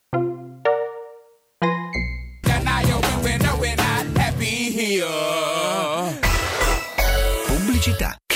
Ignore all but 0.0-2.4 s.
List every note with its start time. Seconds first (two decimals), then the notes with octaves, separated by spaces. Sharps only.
0.13 C3 F4
0.65 A#4 D5 F#5 A#5
1.62 F3 B4 G#5 C6 A#6 D#7
1.93 B1 C7 C#7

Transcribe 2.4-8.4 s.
denial when we know we're not happy here? Pubblicità.